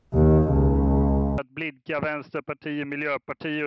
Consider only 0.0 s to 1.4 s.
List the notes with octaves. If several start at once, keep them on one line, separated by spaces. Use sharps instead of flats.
D#2
C#2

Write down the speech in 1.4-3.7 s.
att blidka Vänsterpartiet, Miljöpartiet